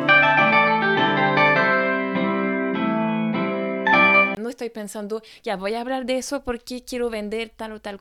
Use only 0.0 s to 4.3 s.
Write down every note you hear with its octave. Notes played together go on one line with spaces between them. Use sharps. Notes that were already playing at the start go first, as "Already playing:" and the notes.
Already playing: D3 C4 E4
D5 G5
E5 A5
E3 A3 E4 D5 G5
A4 D5
A4
G4
D3 G3 C4 E4 A4
G4 C5
A4 D5
G3 C4 E4 C5 E5
G3 C4 E4
E3 A3 E4
G3 C4 E4
A5
G3 C4 E4 D5 G5
D5